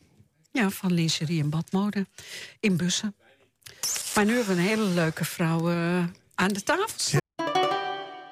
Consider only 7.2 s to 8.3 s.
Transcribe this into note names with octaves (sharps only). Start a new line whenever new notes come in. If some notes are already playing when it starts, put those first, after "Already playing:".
E4
D5
F#4
D5
G4